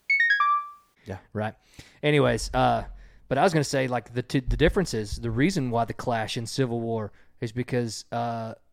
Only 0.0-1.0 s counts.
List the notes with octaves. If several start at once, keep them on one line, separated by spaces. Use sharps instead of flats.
C#7
A#6
G#6
D6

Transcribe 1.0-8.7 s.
Yeah. right. Anyways, uh, but I was going to say like the t- the difference is the reason why the clash in Civil War is because uh,